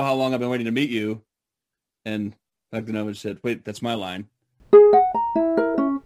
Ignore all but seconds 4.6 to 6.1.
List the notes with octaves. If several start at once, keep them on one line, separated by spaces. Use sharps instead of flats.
G#4
F#5
A#5
E4
A#4
C#4